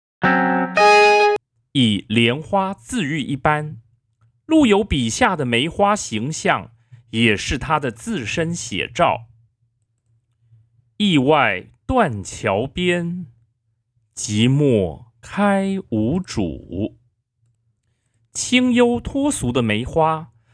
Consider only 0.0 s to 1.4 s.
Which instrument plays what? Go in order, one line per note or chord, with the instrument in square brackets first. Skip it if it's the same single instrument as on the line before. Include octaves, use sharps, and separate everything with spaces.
[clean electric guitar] F#3 C4 C#4
[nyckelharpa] G#4 [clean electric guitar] D#5 [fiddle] G#5